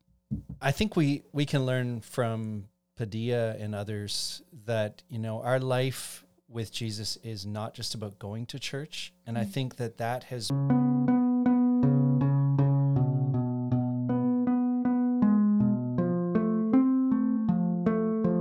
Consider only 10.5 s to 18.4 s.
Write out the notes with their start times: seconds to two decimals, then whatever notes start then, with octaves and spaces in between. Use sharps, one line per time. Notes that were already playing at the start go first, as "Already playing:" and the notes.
Already playing: C#3
10.70 B3
11.08 B3
11.46 B3
11.83 C#3
12.21 C#3
12.58 C#3
12.96 B2
13.34 B2
13.72 B2
14.09 B3
14.47 B3
14.85 B3
15.22 G#3
15.60 B2
15.98 F3
16.35 A3
16.73 C4
17.11 A3
17.49 F3
17.86 A3
18.24 F3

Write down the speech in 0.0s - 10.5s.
I think we we can learn from Padilla and others that you know our life with Jesus is not just about going to church, and I think that that has